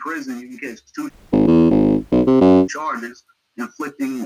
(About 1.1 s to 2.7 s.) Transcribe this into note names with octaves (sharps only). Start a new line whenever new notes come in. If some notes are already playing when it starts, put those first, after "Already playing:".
G#1
E2
G#1
B1
C3
F#2